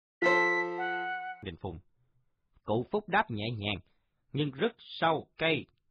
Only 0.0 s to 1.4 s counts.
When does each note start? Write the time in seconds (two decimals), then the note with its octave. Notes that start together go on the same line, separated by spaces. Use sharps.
0.22 F3 A4 C5 B6
0.78 F#5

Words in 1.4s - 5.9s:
Đình Phùng. Cụ Phúc đáp nhẹ nhàng, nhưng rất sâu cây,